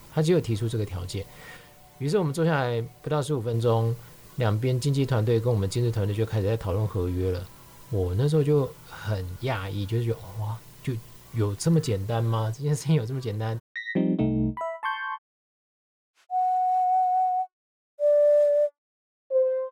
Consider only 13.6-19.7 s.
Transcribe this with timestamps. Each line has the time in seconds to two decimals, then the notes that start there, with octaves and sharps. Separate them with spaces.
13.76 A#6 B6
13.95 F3 G3 C4 D#4
14.19 C2 A3 D#4
14.57 E5 B5
14.83 A5 C6 C#6 G6
16.31 F#5
18.00 D5
19.32 C5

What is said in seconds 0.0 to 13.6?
她只有提出这个条件。于是我们坐下来不到十五分钟。两边经纪团队跟我们监制团队就开始在讨论合约了。我那时候就很讶异，就是觉得哇，就有这么简单吗？这件事情有这么简单？